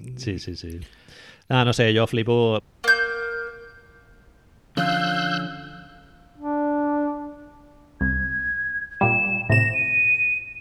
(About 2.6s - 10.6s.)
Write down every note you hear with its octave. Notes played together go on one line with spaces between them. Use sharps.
A#3 G6
D3 F3 C#4 F5 E6 F#6 G6
D4
C2 G#6
A#2 G3 E7
A2 C3 A#6 E7
D#7